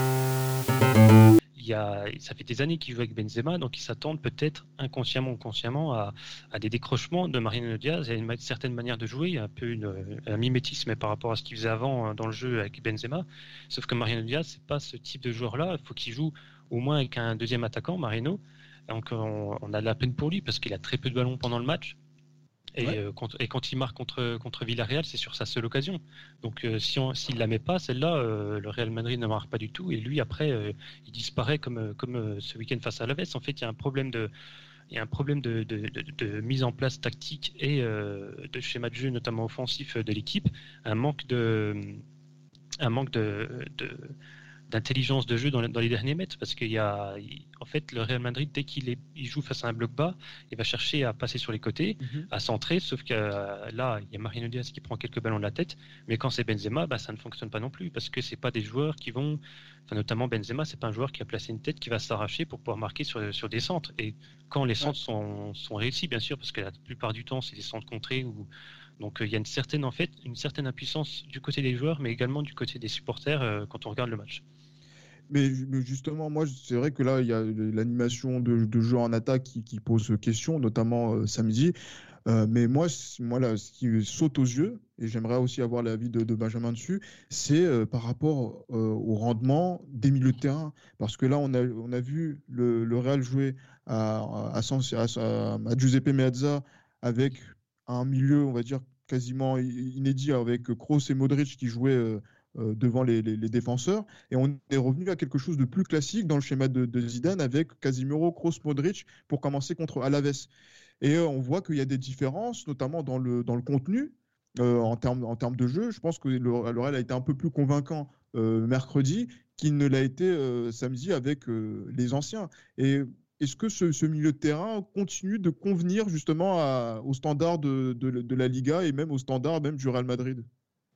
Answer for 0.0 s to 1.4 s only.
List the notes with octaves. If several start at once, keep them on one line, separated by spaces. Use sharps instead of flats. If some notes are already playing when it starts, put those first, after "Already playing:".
Already playing: C3
C3
C3
A2
A2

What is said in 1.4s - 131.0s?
il y a, ça fait des années qu'il joue avec Benzema, donc ils s'attendent peut-être inconsciemment ou consciemment à, à, des décrochements de Mariano Diaz. Y a une certaine manière de jouer, un peu une, un mimétisme par rapport à ce qu'il faisait avant hein, dans le jeu avec Benzema. Sauf que Mariano Diaz, c'est pas ce type de joueur-là. Il faut qu'il joue au moins avec un deuxième attaquant, Mariano. Donc on, on a de la peine pour lui parce qu'il a très peu de ballons pendant le match. Et, euh, quand, et, quand, il marque contre, contre Villarreal, c'est sur sa seule occasion. Donc euh, si s'il ne la met pas, celle-là, euh, le Real Madrid ne marque pas du tout. Et lui, après, il disparaît comme, comme ce week-end face à Alaves. En fait, il y a un problème de, il y a un problème de, de, de, mise en place tactique et de schéma de jeu, notamment offensif de l'équipe. Un manque de, un manque de, d'intelligence de jeu dans, les derniers mètres parce qu'il y a en fait le Real Madrid dès qu'il il joue face à un bloc bas il va chercher à passer sur les côtés mhm. à centrer sauf que euh, là il y a Marino Diaz qui prend quelques ballons de la tête mais quand c'est Benzema bah, ça ne fonctionne pas non plus parce que c'est pas des joueurs qui vont enfin, notamment Benzema c'est pas un joueur qui a placé une tête qui va s'arracher pour pouvoir marquer sur, sur des centres et quand les centres sont, sont réussis bien sûr parce que la plupart du temps c'est des centres contrés ou donc euh, il y a une certaine en fait une certaine impuissance du côté des joueurs, mais également du côté des supporters euh, quand on regarde le match. Mais, justement, moi, c'est vrai que là, il y a l'animation de, de en attaque qui, pose question, notamment euh, samedi. mais moi, moi là, ce qui saute aux yeux, et j'aimerais aussi avoir l'avis de, Benjamin dessus, c'est par rapport au rendement des milieux de terrain. Parce que là, on a, vu le, Real jouer à Giuseppe Meazza avec un milieu, on va dire, quasiment inédit avec Kroos et Modric qui jouaient euh, euh, devant les, défenseurs. Et on est revenu à quelque chose de plus classique dans le schéma de, Zidane avec Casimiro, Kroos, Modric pour commencer contre Alaves. Et euh, on voit qu'il y a des différences, notamment dans le, dans le contenu. en termes en termes de jeu, je pense que le, Real a été un peu plus convaincant mercredi qu'il ne l'a été samedi avec les anciens. Et est-ce que ce, milieu de terrain continue de convenir justement aux standards de, la Liga et même aux standards même du Real Madrid?